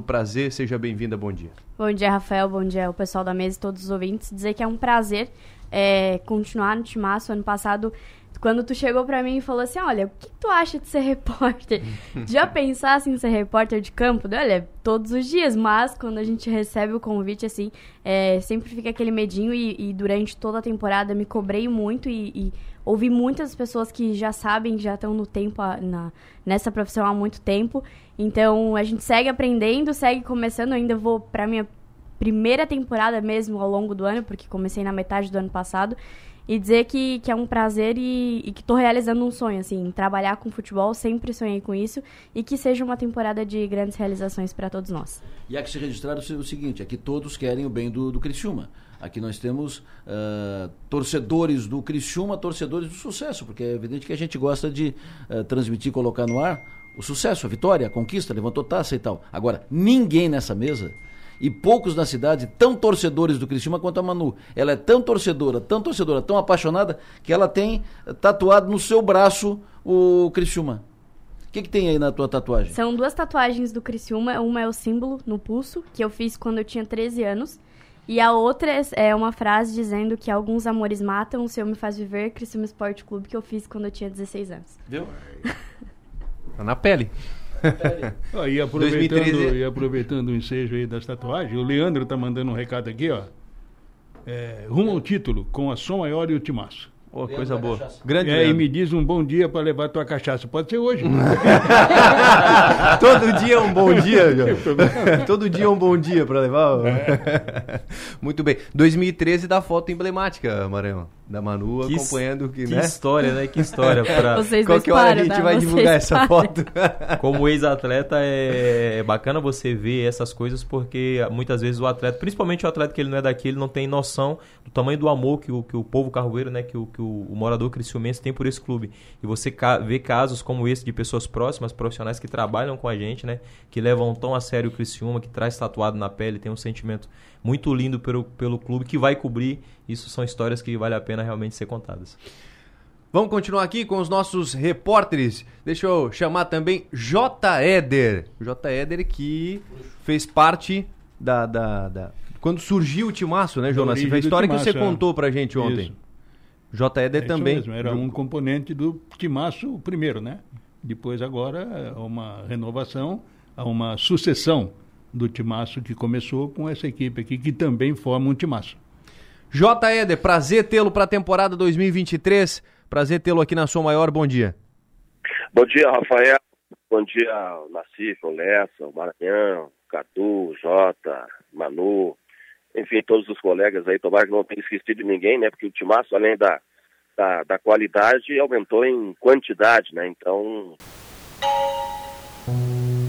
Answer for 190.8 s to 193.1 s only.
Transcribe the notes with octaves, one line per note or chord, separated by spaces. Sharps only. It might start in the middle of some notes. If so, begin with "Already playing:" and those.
C#5 G#5 A#5
B2